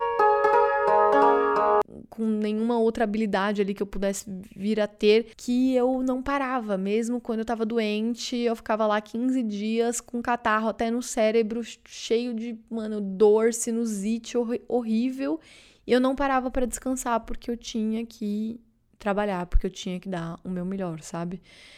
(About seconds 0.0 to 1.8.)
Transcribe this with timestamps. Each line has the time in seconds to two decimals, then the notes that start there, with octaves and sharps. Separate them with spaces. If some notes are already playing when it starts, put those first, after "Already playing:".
Already playing: A#4 C#5
0.19 G#4
0.44 G#4
0.53 A#4
0.87 G#3
1.12 C#4
1.22 A#3
1.56 G#3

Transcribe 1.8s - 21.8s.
com nenhuma outra habilidade ali que eu pudesse vir a ter, que eu não parava. Mesmo quando eu tava doente, eu ficava lá 15 dias com catarro até no cérebro, cheio de, mano, dor, sinusite horrível. E eu não parava para descansar porque eu tinha que trabalhar, porque eu tinha que dar o meu melhor, sabe?